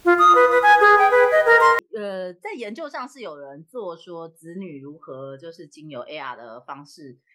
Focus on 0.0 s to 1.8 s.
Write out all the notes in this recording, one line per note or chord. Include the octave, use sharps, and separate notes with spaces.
F4
D#6
B4
B4
G#5
G#4
G5
B4
D#5
A#4
C6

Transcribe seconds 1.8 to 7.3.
呃，在研究上是有人做，说子女如何就是经由 AR 的方式